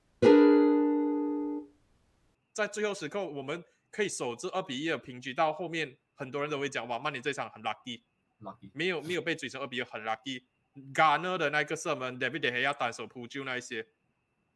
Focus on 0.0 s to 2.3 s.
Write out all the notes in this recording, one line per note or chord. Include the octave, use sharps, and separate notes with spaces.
D4 D#4 G#4 A#4 B4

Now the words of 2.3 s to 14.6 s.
在最后时刻，我们 可以守至二比一的平局，到后面很多人都会讲，哇，曼联这场很 lucky，lucky。没有没有被追成二比一很 lucky。Garner 的那个射门，David 单手扑救那一些，